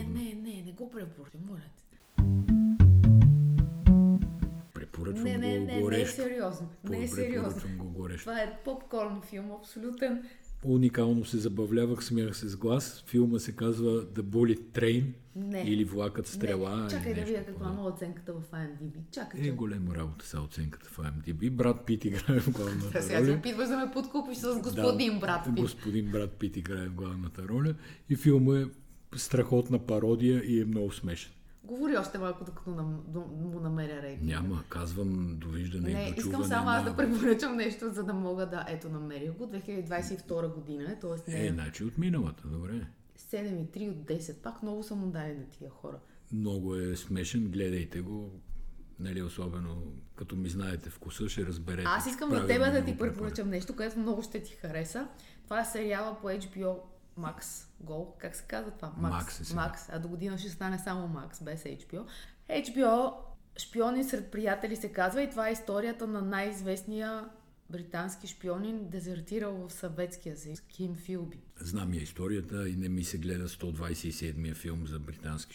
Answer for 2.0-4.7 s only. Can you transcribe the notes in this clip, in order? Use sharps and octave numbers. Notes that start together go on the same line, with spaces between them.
G2
A3
F#2
A2
D3
E3
F#3
E3
E3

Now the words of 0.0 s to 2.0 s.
не, не, не го препоръчам, моля те.